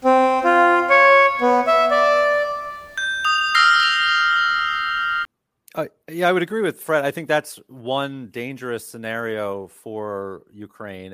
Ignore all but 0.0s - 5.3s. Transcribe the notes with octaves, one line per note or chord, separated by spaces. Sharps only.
C4
F4
C#5
B3
E5
D5
G6
D#6 F7
E6 F6 A#6 C7
A#6 F7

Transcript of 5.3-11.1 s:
Uh, yeah, I would agree with Fred. I think that's one dangerous scenario for Ukraine,